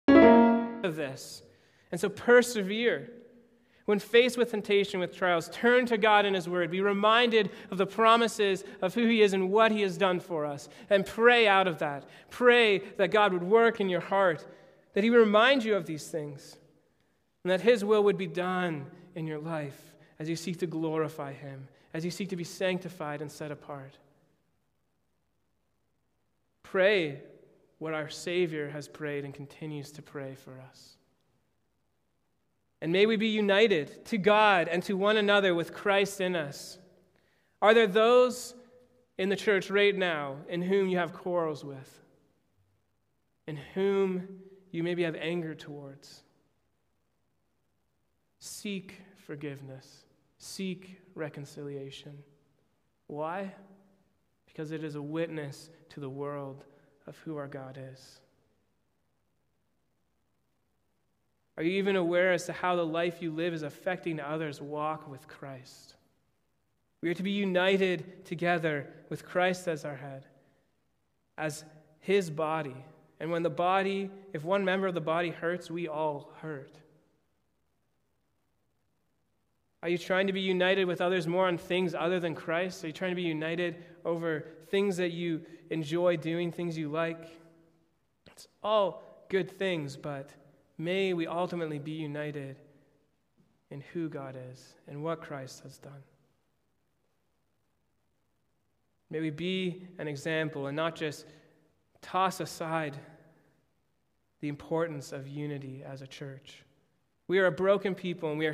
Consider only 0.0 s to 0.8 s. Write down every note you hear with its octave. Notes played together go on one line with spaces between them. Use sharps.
C#4
E4
A#3